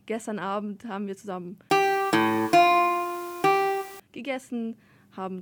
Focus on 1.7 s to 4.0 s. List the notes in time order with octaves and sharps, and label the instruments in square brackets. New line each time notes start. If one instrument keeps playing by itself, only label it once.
[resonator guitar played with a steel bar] G4
A2
F4
G4